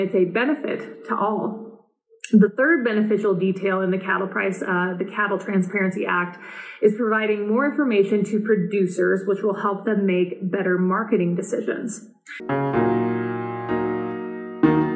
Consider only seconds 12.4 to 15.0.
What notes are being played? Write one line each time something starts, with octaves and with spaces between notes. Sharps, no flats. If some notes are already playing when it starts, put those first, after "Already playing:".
Already playing: F#3 A#3 D#4
C#3
A#2 F#3 A#3 D#4
F#3 A#3 D#4
D#3 F#3 A#3 D#4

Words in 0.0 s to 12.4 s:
it's a benefit to all. The third beneficial detail in the cattle price, uh, the Cattle Transparency Act, is providing more information to producers, which will help them make better marketing decisions.